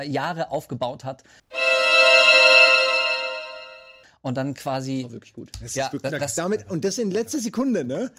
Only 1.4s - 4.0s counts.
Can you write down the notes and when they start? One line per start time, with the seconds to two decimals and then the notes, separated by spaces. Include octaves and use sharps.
1.55 C5 D#5 E5 A#5 E6 F6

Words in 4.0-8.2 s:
und dann quasi. Wirklich gut. Das Ja, ist wirklich, das- damit und das in letzter Sekunde, ne?